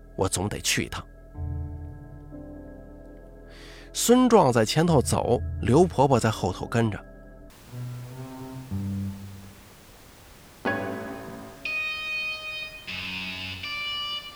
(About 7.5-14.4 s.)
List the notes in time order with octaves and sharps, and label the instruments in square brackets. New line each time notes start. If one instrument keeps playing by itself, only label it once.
[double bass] B2
C3
[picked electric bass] G2
[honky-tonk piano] A1 [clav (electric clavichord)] G2 B4 C#5
[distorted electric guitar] D#5
F#2
D5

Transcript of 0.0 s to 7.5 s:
我总得去一趟。孙壮在前头走，刘婆婆在后头跟着。